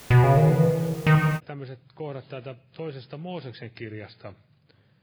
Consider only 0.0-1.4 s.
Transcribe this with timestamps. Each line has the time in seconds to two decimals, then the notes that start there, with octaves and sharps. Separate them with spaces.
0.10 B2
0.23 C#3
0.37 D#3
0.50 E3
1.07 D#3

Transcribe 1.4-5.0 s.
tämmöiset kohdat täältä toisesta Mooseksen kirjasta,